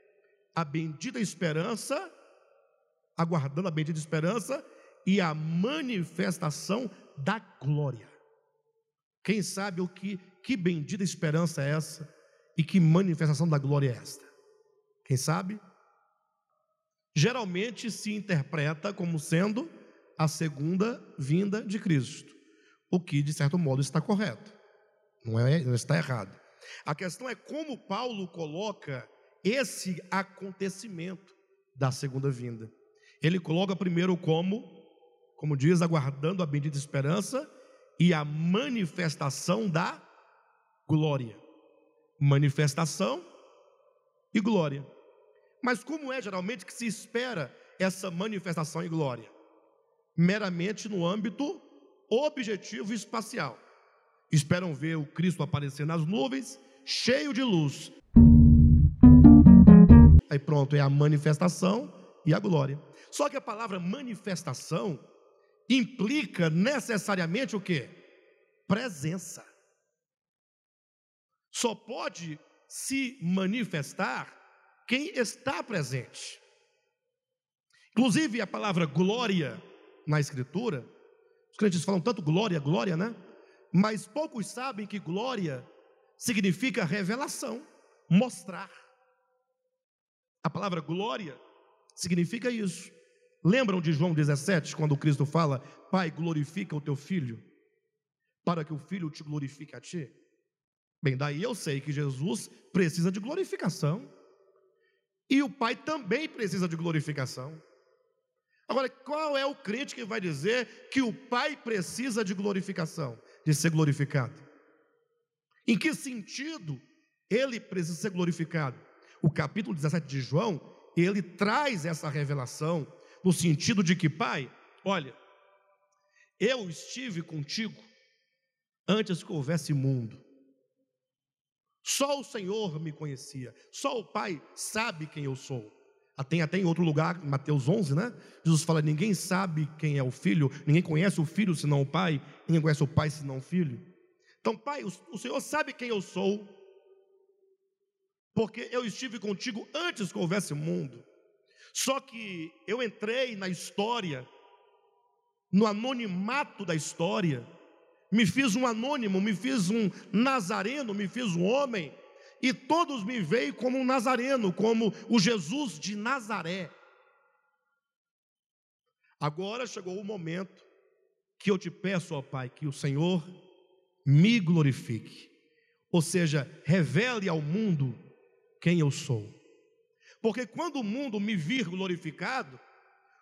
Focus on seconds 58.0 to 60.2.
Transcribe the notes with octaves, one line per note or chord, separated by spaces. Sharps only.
F1 D#2 D3 A#3
F1 D#2 D3 B3
A#3 D4
F#3 A#3
F3 G#3
F1 D#2 D3 A#3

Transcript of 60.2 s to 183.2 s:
Aí pronto, é a manifestação e a glória. Só que a palavra manifestação implica necessariamente o que? Presença só pode se manifestar quem está presente. Inclusive a palavra glória na Escritura, os crentes falam tanto glória, glória, né? Mas poucos sabem que glória significa revelação, mostrar. A palavra glória significa isso. Lembram de João 17, quando Cristo fala: Pai, glorifica o teu filho, para que o filho te glorifique a ti? Bem, daí eu sei que Jesus precisa de glorificação. E o Pai também precisa de glorificação. Agora, qual é o crente que vai dizer que o Pai precisa de glorificação, de ser glorificado? Em que sentido ele precisa ser glorificado? O capítulo 17 de João, ele traz essa revelação no sentido de que, Pai, olha, eu estive contigo antes que houvesse mundo. Só o Senhor me conhecia, só o Pai sabe quem eu sou. Ah, tem até em outro lugar, Mateus 11, né? Jesus fala: Ninguém sabe quem é o filho, ninguém conhece o filho senão o Pai, ninguém conhece o Pai senão o filho. Então, Pai, o Senhor sabe quem eu sou, porque eu estive contigo antes que houvesse mundo. Só que eu entrei na história, no anonimato da história, me fiz um anônimo, me fiz um nazareno, me fiz um homem, e todos me veem como um nazareno, como o Jesus de Nazaré. Agora chegou o momento que eu te peço, ó Pai, que o Senhor me glorifique, ou seja, revele ao mundo quem eu sou. Porque quando o mundo me vir glorificado,